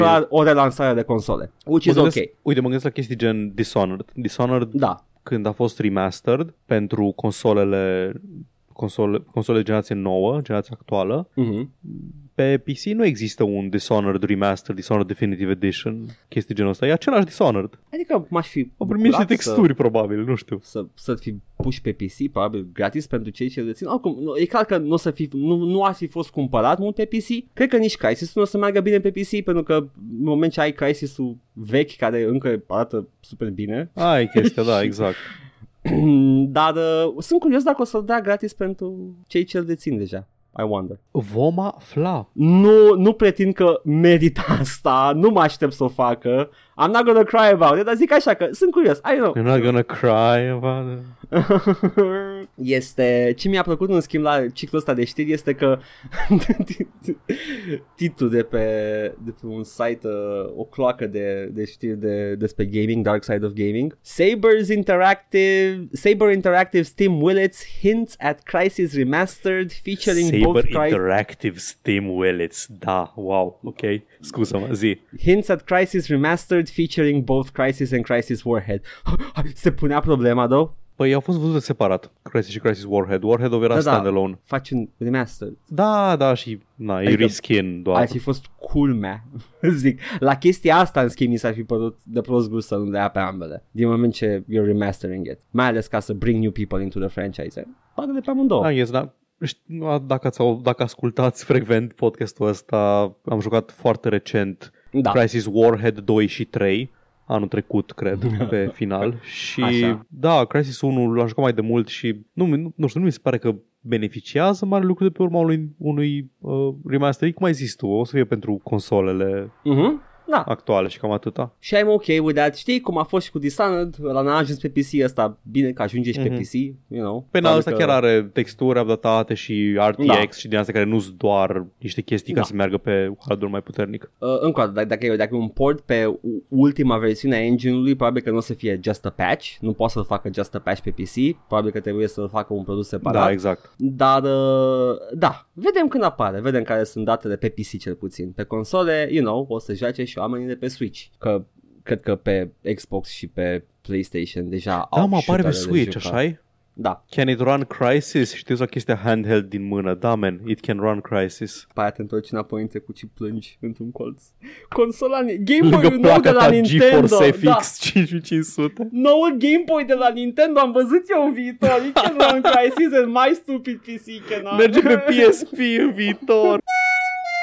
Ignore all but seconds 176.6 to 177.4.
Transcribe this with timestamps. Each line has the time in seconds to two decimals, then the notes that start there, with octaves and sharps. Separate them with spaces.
176.67 F#5
177.24 F5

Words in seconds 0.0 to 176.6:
clar o relansare de console. Which Mă is gândesc, ok. Uite, mă gândesc la chestii gen Dishonored. Dishonored, Da. Când a fost remastered pentru consolele console, console de generație nouă, generația actuală, Mhm. Pe PC nu există un Dishonored Remaster, Dishonored Definitive Edition, chestii genul ăsta. E același Dishonored. Adică m-aș fi Au primit niște bucurat texturi, probabil, nu știu. Să, să, să fi puși pe PC, probabil gratis pentru cei ce le țin. Oricum, nu- e clar că nu, o să fi, nu, nu ar fi fost cumpărat mult pe PC. Cred că nici Crysis nu o să meargă bine pe PC, pentru că în moment ce ai Crysis-ul vechi, care încă arată super bine, Ai chestia, da, exact. dar uh, sunt curios dacă o să-l dea gratis pentru cei ce îl dețin deja. I wonder. Vom afla. Nu, nu pretind că merită asta, nu mă aștept să o facă. I'm not gonna cry about it, dar zic așa că sunt curios. I know. You're not gonna cry about it. este ce mi-a plăcut în schimb la ciclul ăsta de știri este că titlul de pe, de pe un site uh, o cloacă de, de știri de, despre gaming, Dark Side of Gaming Saber's Interactive Saber Interactive Steam Willets hints at Crisis Remastered featuring both Saber Cry- Interactive Steam Willets. Da, wow, ok. Scuză-mă, zi. Hints at Crisis Remastered featuring both Crisis and Crisis Warhead Se punea problema, though? Păi au fost văzute separat, Crisis și Crisis Warhead. Warhead era Da, da. standalone. Faci un remastered Da, da, și na, e Adică reskin doar. Ar fi fost culmea Zic, la chestia asta în schimb mi s-ar fi părut de prost gust să nu le ia pe ambele Din moment ce you're remastering it Mai ales ca să bring new people into the franchise Bagă de pe amândouă Da, yes, da. Ști- Dacă, ați, au- dacă ascultați frecvent podcastul ăsta, am jucat foarte recent Da. Crisis Warhead 2 și 3 anul trecut, cred, pe final. Și Așa. da, Crisis 1 l-am jucat mai de mult și nu, nu, nu știu, nu mi se pare că beneficiază mare lucru de pe urma unui, unui uh, remaster. Cum ai zis tu, o să fie pentru consolele Mhm. Da, actuale și cam atâta. și I'm ok with that Știi cum a fost și cu Dishonored La n-a ajuns pe PC ăsta Bine că ajunge și pe Mhm. PC You know Pe Probabil ăsta că- chiar are texturi updatate și RTX Da. și din astea care nu sunt doar niște chestii ca Da. să meargă pe hardware mai puternic. Uh, încă o dată, dacă, dacă, e, dacă e un port pe u- ultima versiune a engine-ului, probabil că nu o să fie just a patch, nu poate să-l facă just a patch pe PC, probabil că trebuie să-l facă un produs separat. Da, exact. Dar, uh, da, vedem când apare, vedem care sunt datele pe PC cel puțin. Pe console, you know, o să joace și oamenii de pe Switch, că cred că pe Xbox și pe PlayStation deja Da, au mă, apare pe șutele de Switch, jucat. așa -i? Da, Can it run Crisis? Știți o chestia handheld din mână. Da, man, it can run Crisis. pe aia te întorci înapoi în trecut și plângi într-un colț. Consola, Game Lângă Boy-ul nou de placa la ta Nintendo, GeForce da. FX 5500. Noul Game Boy de la Nintendo am văzut eu în viitor You can run Crisis and my stupid PC cannot Merge pe PSP în viitor.